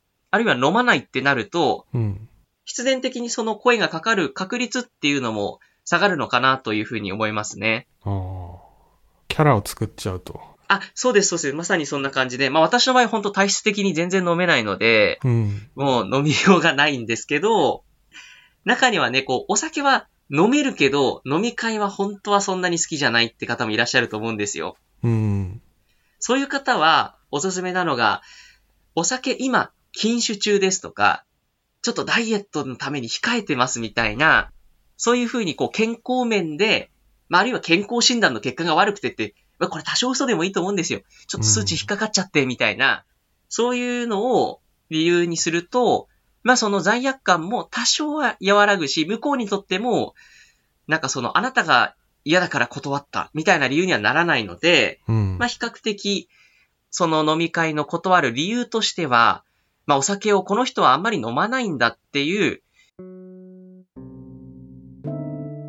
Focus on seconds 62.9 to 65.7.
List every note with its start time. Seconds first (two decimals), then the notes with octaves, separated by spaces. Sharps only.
62.99 F#3
63.96 B1 C3
65.04 D#1 D3 B3 C4 D#4 E5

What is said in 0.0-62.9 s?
あるいは飲まないってなると、うん。必然的にその声がかかる確率っていうのも下がるのかなというふうに思いますね。キャラを作っちゃうと。あ、そうです、そうです。まさにそんな感じで。まあ私の場合本当体質的に全然飲めないので、うん。もう飲みようがないんですけど、中にはね、こう、お酒は飲めるけど、飲み会は本当はそんなに好きじゃないって方もいらっしゃると思うんですよ。うん。そういう方は、おすすめなのが、お酒今、禁酒中ですとか、ちょっとダイエットのために控えてますみたいな、そういうふうにこう健康面で、まあ、あるいは健康診断の結果が悪くてって、まあこれ多少嘘でもいいと思うんですよ。ちょっと数値引っかかっちゃってみたいな、そういうのを理由にすると、まあその罪悪感も多少は和らぐし、向こうにとっても、なんかそのあなたが嫌だから断ったみたいな理由にはならないので、うん。まあ、比較的、その飲み会の断る理由としては、まあ、お酒をこの人はあんまり飲まないんだっていう